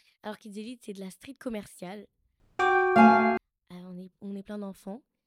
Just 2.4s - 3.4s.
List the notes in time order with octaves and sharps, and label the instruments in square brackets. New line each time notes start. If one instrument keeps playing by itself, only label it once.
[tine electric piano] F#4 G5 D6
[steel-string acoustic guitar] A3 G#5 [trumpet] F5